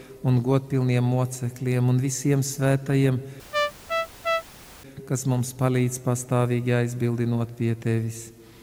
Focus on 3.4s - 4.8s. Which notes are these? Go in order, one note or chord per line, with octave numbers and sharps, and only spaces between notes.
D5
E5
E5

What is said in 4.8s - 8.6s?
kas mums palīdz pastāvīgi aizbildinot pie tevis.